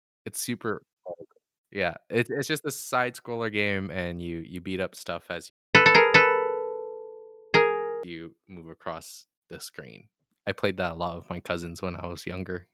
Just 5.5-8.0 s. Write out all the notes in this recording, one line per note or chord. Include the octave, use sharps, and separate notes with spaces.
A4 B4
A4
G#4 A#4
A4 B4
G#4 A#4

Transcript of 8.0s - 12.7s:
you move across the screen. I played that a lot with my cousins when I was younger.